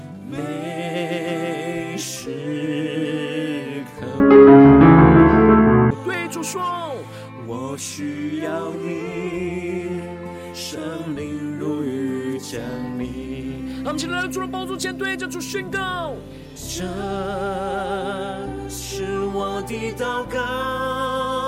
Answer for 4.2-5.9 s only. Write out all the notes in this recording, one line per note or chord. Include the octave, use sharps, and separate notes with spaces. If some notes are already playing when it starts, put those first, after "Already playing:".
Already playing: G#3 C#4
G#4
C#3
D2
E3
D2
E4
A3
A3
B2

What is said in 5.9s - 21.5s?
对主说，我需要你，生命如雨降临。让我们现在来到主的宝座前，对着主宣告：这是我的祷告，